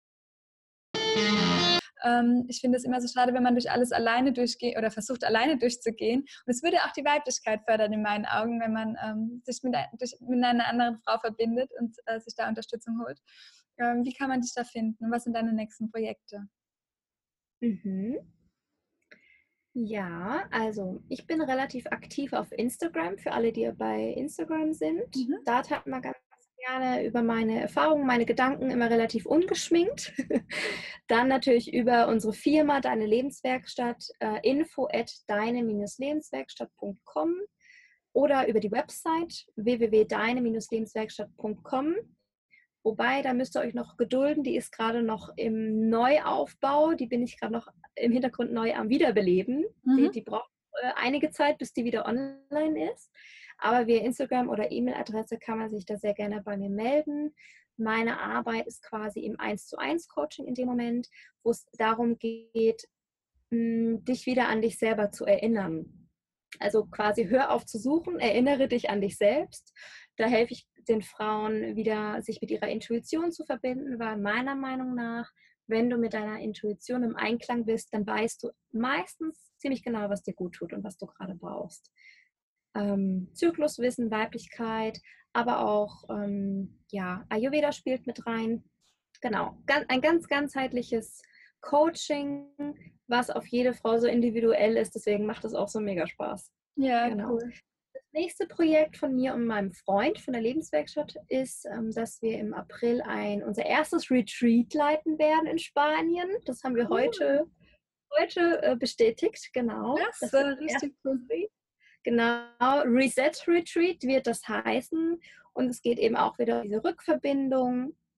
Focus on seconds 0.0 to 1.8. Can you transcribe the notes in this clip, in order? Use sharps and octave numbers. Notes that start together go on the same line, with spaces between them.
A4
G#3
F2
F4